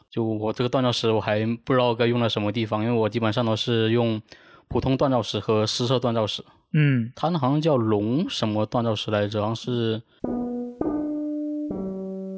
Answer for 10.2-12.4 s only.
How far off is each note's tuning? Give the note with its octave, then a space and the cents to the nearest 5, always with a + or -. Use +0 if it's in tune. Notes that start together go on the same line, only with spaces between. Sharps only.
B3 -30
D4 +30
G3 -45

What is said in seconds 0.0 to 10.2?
就我这个锻造石，我还不知道该用在什么地方，因为我基本上都是用普通锻造石和施射锻造石。嗯它那好像叫龙什么锻造石来着，好像是